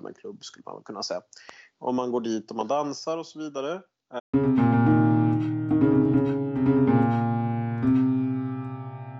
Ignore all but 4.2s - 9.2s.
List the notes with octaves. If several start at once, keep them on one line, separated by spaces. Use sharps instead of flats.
C#3
C3
A#2
A#2
D#3
D#3
C#3
C3
C3
C#3
C3
C#3
C3
A#2
C3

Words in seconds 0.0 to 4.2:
men klubb skulle man kunna säga. Om man går dit och man dansar och så vidare.